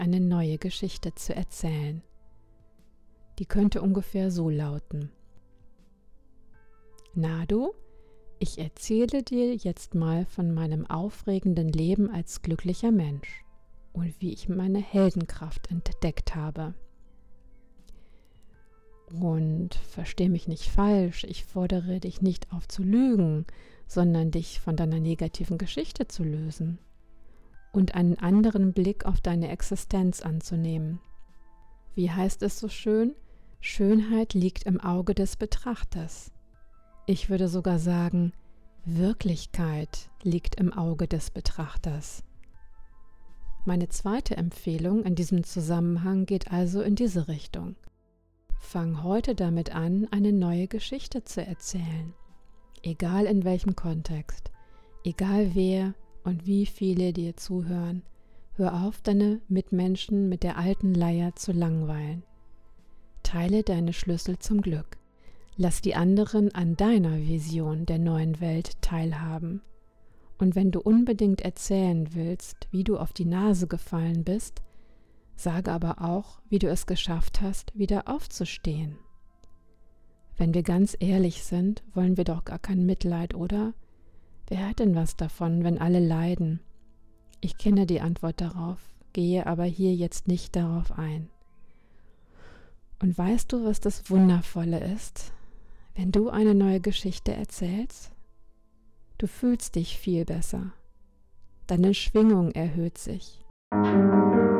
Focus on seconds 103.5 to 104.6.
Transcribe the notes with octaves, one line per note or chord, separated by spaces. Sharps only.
G#2
G3
G#2
A#3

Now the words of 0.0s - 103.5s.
eine neue Geschichte zu erzählen. Die könnte ungefähr so lauten. Nadu, ich erzähle dir jetzt mal von meinem aufregenden Leben als glücklicher Mensch und wie ich meine Heldenkraft entdeckt habe. Und versteh mich nicht falsch, ich fordere dich nicht auf zu lügen, sondern dich von deiner negativen Geschichte zu lösen und einen anderen Blick auf deine Existenz anzunehmen. Wie heißt es so schön? Schönheit liegt im Auge des Betrachters. Ich würde sogar sagen, Wirklichkeit liegt im Auge des Betrachters. Meine zweite Empfehlung in diesem Zusammenhang geht also in diese Richtung. Fang heute damit an, eine neue Geschichte zu erzählen. Egal in welchem Kontext, egal wer, und wie viele dir zuhören. Hör auf, deine Mitmenschen mit der alten Leier zu langweilen. Teile deine Schlüssel zum Glück. Lass die anderen an deiner Vision der neuen Welt teilhaben. Und wenn du unbedingt erzählen willst, wie du auf die Nase gefallen bist, sage aber auch, wie du es geschafft hast, wieder aufzustehen. Wenn wir ganz ehrlich sind, wollen wir doch gar kein Mitleid, oder? Wer hat denn was davon, wenn alle leiden? Ich kenne die Antwort darauf, gehe aber hier jetzt nicht darauf ein. Und weißt du, was das Wundervolle ist? Wenn du eine neue Geschichte erzählst, du fühlst dich viel besser. Deine Schwingung erhöht sich